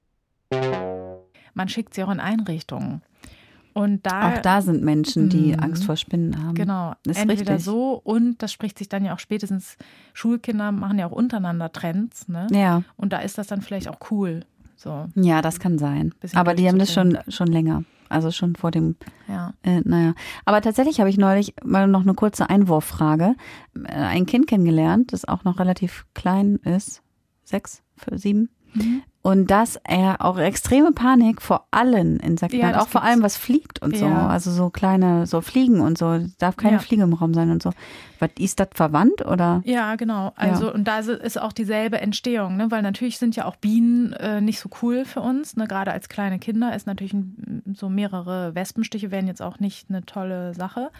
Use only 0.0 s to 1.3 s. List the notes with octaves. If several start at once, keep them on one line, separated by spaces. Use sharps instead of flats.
C3
C3
F#2